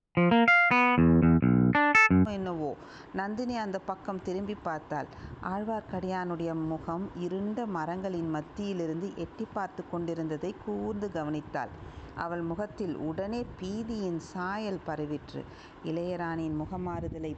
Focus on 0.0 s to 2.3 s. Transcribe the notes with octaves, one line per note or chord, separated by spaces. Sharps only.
F3
A#3
F5
B3
E2
E2
B1
D4
A4
F#2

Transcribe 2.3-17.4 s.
என்னவோ நந்தினி அந்த பக்கம் திரும்பி பார்த்தாள். ஆழ்வார்க்கடியானுடைய முகம் இருண்ட மரங்களின் மத்தியிலிருந்து எட்டி பார்த்து கொண்டிருந்ததை கூர்ந்து கவனித்தாள். அவள் முகத்தில் உடனே பீதியின் சாயல் பரவிற்று. இளையராணியின் முகமாறுதலை